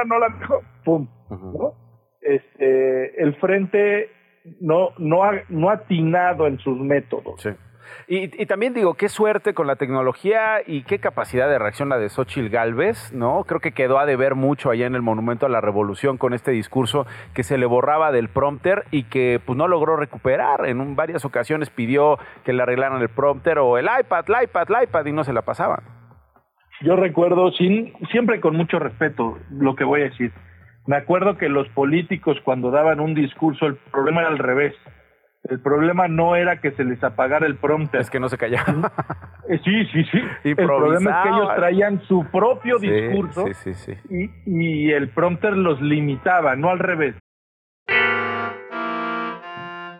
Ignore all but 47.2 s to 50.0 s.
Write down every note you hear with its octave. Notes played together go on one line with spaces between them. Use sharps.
G#2 A#3 F4 G4 A4 B4
F3 A#3 E4
F3 F4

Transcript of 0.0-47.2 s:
no la dejó. ¡Pum! ¿no? Este, el frente no, no, ha, no ha atinado en sus métodos. Sí. Y, y también digo, qué suerte con la tecnología y qué capacidad de reacción la de Xochitl Galvez, ¿no? Creo que quedó a deber mucho allá en el Monumento a la Revolución con este discurso que se le borraba del prompter y que pues no logró recuperar. En un- varias ocasiones pidió que le arreglaran el prompter o el iPad, el iPad, el iPad y no se la pasaban. Yo recuerdo, sin, siempre con mucho respeto, lo que voy a decir. Me acuerdo que los políticos cuando daban un discurso, el problema era al revés. El problema no era que se les apagara el prompter. Es que no se callaban. Eh, sí, sí, sí. El problema es que ellos traían su propio Sí, discurso Sí, sí, sí. y, y el prompter los limitaba, no al revés,